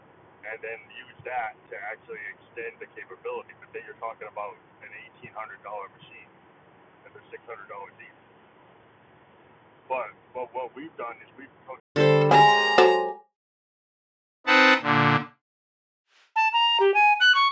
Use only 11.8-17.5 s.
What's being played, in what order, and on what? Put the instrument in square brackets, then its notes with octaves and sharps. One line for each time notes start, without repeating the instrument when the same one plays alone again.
[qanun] D3 G3 C5 [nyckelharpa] A4
[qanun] G#3 G4 [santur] G#5 [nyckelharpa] A#5
[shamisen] F#3 A4 C5
[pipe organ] C4 D#4 B4 F#5 A5
A#2 D3
[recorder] A5
A#5
G4
G#5
F#6
C#6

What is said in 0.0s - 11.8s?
and then use that to actually extend the capability. But then you're talking about an $1,800 machine and they're $600 each. But, but what we've done is we've